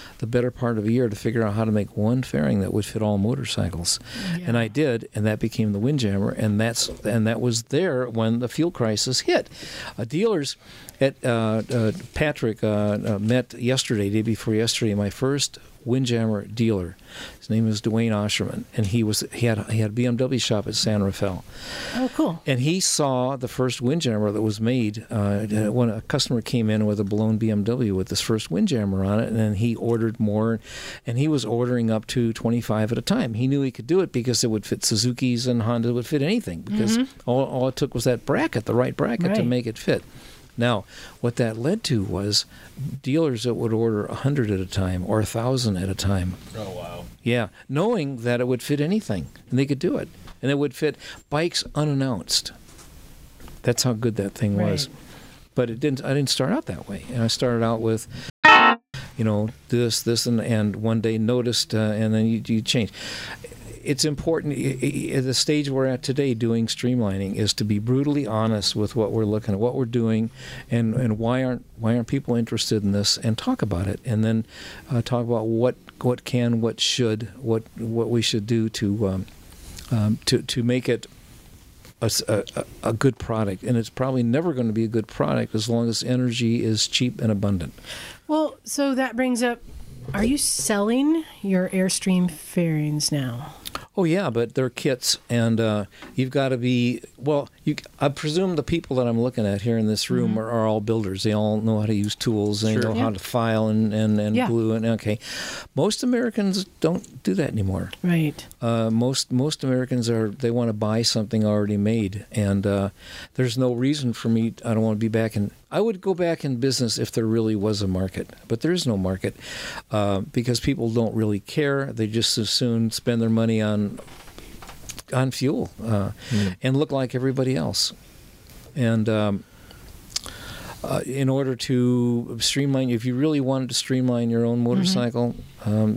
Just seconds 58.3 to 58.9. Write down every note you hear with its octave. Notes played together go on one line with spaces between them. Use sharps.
A#3 C4 D#4 F#4 A4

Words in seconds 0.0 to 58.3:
the better part of a year to figure out how to make one fairing that would fit all motorcycles. And I did, and that became the windjammer. And that's and that was there when the fuel crisis hit. Uh, dealers at uh, uh, Patrick uh, uh, met yesterday, day before yesterday, my first windjammer dealer. His name is Dwayne Osherman, and he was he had he had a BMW shop at San Rafael, Oh, cool. and he saw the first windjammer that was made uh, when a customer came in with a blown BMW with this first windjammer on it, and then he ordered more, and he was ordering up to 25 at a time. He knew he could do it because it would fit Suzuki's and Honda would fit anything because all, all it took was that bracket, the right bracket, to make it fit. Now, what that led to was dealers that would order 100 at a time or 1,000 at a time. Oh wow. Yeah, knowing that it would fit anything and they could do it. And it would fit bikes unannounced. That's how good that thing was. But it didn't I didn't start out that way. And I started out with,